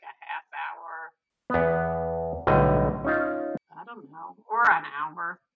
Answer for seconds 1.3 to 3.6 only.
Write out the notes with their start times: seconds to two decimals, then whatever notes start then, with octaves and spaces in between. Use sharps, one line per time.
1.50 E2 B3
2.47 B1 A2 D3 G3 D#5
3.05 C#4 D#4 F4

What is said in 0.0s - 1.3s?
a half hour.